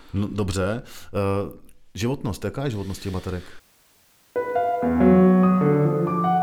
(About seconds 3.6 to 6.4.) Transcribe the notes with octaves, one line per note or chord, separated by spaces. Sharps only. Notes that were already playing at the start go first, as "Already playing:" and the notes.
B4
F5
E2
F#3
D#6
D3
F3
D6
F#5